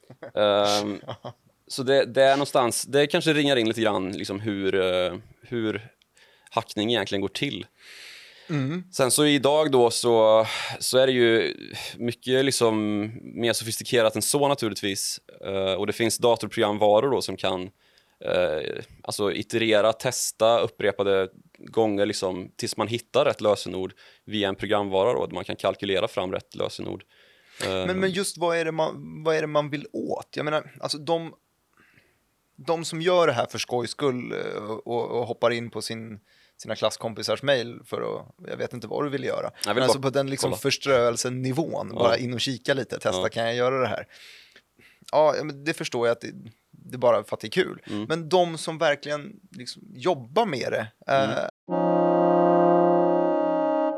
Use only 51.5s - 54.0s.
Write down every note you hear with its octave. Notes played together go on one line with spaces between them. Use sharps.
F3 C#4 D#4